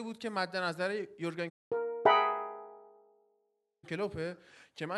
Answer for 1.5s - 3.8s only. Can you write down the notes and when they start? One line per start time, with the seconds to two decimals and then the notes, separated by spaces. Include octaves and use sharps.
1.72 A#4
2.05 G#4 E5 F#5 G5 A#5 B5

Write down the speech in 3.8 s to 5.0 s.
کلوپه که من